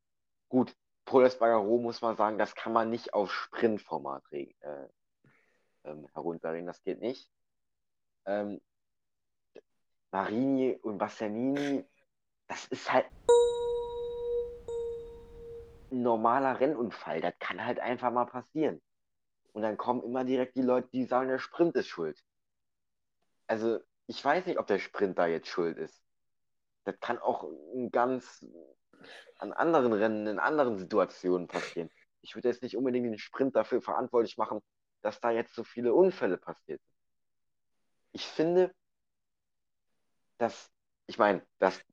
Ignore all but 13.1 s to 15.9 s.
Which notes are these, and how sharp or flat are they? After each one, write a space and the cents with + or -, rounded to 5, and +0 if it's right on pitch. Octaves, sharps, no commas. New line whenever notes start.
A#4 +40
A#4 +5